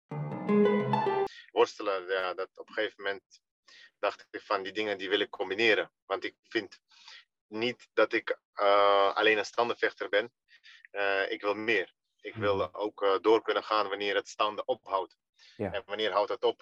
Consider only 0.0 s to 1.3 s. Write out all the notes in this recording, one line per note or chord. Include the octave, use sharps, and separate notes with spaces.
D2
B1
G#3
B4
C3
A5
G4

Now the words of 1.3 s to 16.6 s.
worstelen, ja, dat op een gegeven moment dacht ik van die dingen die wil ik combineren. Want ik vind niet dat ik uh, alleen een standenvechter ben. ik wil meer. Ik wil ook door kunnen gaan wanneer het standen ophoudt. Ja. En wanneer houdt dat op?